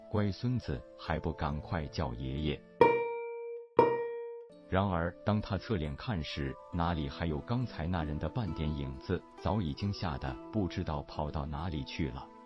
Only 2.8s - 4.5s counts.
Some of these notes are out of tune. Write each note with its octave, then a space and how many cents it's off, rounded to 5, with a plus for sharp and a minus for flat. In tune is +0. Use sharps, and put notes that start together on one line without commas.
A#4 +10
A#4 +15